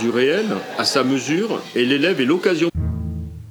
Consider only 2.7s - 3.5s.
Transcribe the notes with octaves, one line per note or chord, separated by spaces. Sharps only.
E2 A2 D#3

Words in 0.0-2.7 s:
du réel à sa mesure, et l'élève est l'occasion